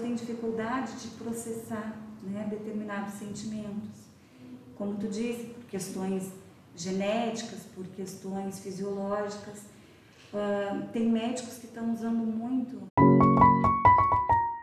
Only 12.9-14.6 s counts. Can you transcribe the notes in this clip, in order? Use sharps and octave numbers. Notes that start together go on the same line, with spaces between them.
C#3 F#3 A#3 C#4 B5
C#6
C#6
B5
C#6
B5
C#6
B5
A#5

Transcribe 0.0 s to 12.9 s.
tem dificuldade de processar né, determinados sentimentos. Como tu disse, por questões genéticas, por questões fisiológicas. Uh, tem médicos que estão usando muito